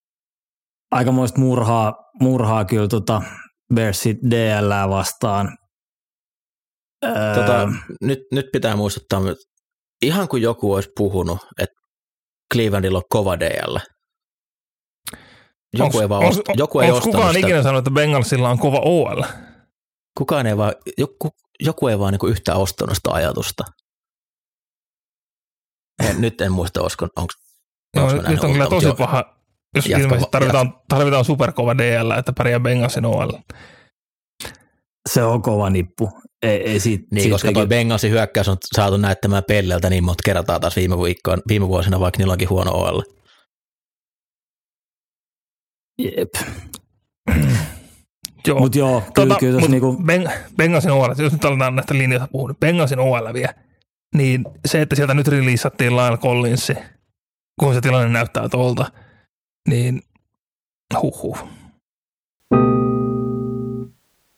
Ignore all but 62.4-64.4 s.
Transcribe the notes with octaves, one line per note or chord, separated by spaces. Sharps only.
C#2 B2 A3 B3 G4 D#6